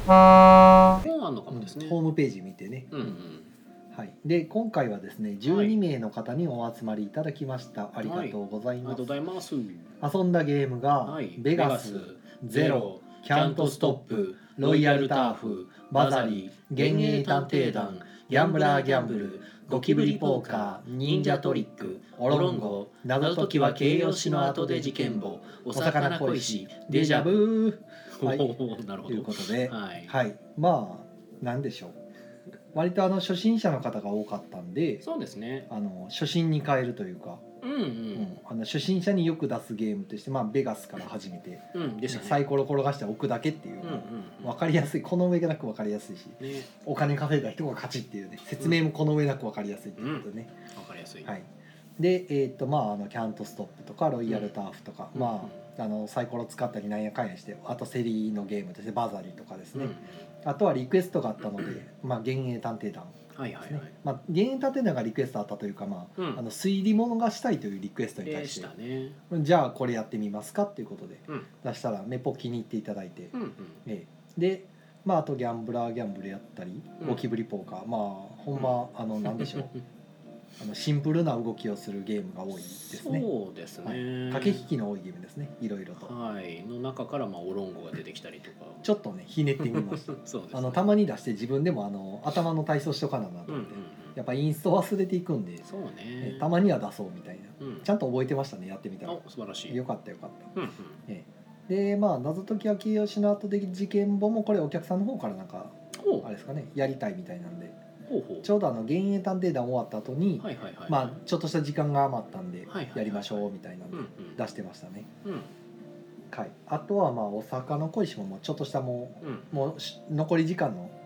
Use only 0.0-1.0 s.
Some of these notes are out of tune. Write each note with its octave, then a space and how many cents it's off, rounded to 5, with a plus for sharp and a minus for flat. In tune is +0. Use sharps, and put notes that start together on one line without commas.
F#3 +25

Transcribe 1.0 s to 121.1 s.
流れもあるのかもですね。うん。ホームページ見てね、うんうん。はい、で今回はですね12名の方にお集まりいただきました、ありがとうございありがます、とうございます。遊んだゲームが、はい。ベガスゼロキャントストップロイヤルターフバザリ幻影探偵団ギャンブラーギャンブルゴキブリポーカー忍者トリックオロンゴ謎解きは形容詞の後で事件簿お魚恋しデジャブはいなるほど。ということではい。はいまあなんでしょう割とあの初心者の方が多かったんでそうですね。あの初心に変えるというか、うんううんん、あの初心者によく出すゲームとして、まあ、ベガスから始めて、うんね。サイコロ転がして置くだけっていう、うんうんうん。分かりやすい。この上がなく分かりやすいしね、お金稼いだ人が勝ちっていうね説明もこの上なく分かりやすいっていうことでね、わかりやすい。はい。でえっ、とまああのキャントストップとかロイヤルターフとか、うんまああのサイコロ使ったりなんやかんやしてあと競りのゲームとしてバザリとかですね、うん。あとはリクエストがあったので、まあ、幻影探偵団はいはいはい。まあ、幻影探偵団がリクエストあったというか、まあうん。あの推理物がしたいというリクエストに対でししてたね。じゃあこれやってみますかっていうことでうん。出したらめっぽ気に入っていただいて、うんうん。ええ。で、まあ、あとギャンブラーギャンブルやったりうん。ゴキブリポーカー、まあほんま、あのなんでしょうあのシンプルな動きをするゲームが多いですねそうですね。駆け引きの多いゲームですねいろいろとはいの中からまあオロンゴが出てきたりとか。ちょっとねひねってみました そうです、ね。あのたまに出して自分でもあの頭の体操しとかななとうんうん思って、やっぱインスト忘れていくんで、そうねえ。たまには出そうみたいなうん。ちゃんと覚えてましたねやってみたらあ素晴らしい。よかったよかったうんうん。えでまあ謎解きは清吉の後的事件簿もこれお客さんの方からなんかあれですかねやりたいみたいなんでちょうどあの「幻影探偵団」終わった後に、はいはいはいまあちょっとした時間が余ったんでやりましょうみたいなんでうんうん出してましたね、うん。はい、あとはまあ大阪の小石ももうちょっとしたもうん。うもうし残り時間の